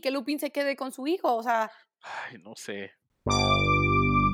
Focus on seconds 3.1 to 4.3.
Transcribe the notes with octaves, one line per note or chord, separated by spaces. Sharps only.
G1 D6